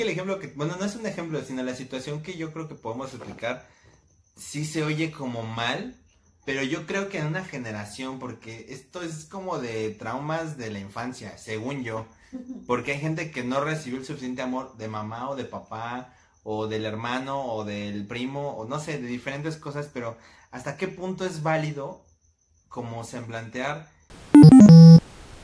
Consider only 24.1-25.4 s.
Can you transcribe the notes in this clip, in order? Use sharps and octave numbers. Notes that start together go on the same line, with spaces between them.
D4
D#3
C4
G#3
E3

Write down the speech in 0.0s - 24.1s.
el ejemplo que, bueno, no es un ejemplo, sino la situación que yo creo que podemos explicar, sí se oye como mal, pero yo creo que en una generación, porque esto es como de traumas de la infancia, según yo, porque hay gente que no recibió el suficiente amor de mamá o de papá, o del hermano, o del primo, o no sé, de diferentes cosas, pero ¿hasta qué punto es válido como semblantear